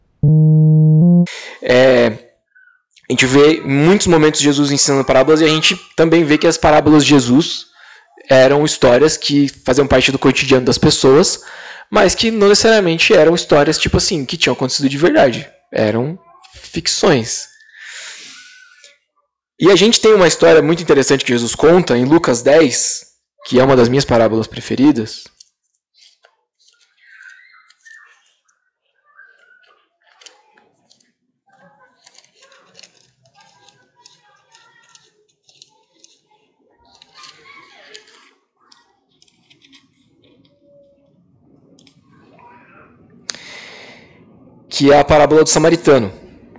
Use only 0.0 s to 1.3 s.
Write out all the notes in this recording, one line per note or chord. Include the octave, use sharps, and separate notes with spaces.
D3
D#3
F3